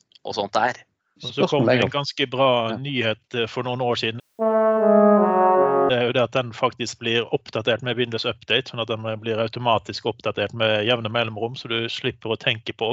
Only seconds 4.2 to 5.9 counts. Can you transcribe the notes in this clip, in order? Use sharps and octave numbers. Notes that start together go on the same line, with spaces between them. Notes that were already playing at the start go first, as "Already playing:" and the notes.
A3
G#3
F#3
C#3